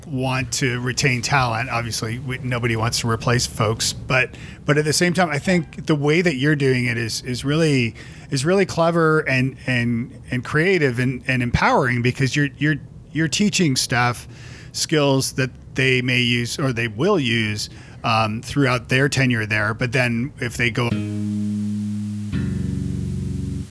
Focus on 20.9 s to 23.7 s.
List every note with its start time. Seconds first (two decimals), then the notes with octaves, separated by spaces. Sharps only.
20.91 G#2 G#3
22.32 C#2 F#2 A#2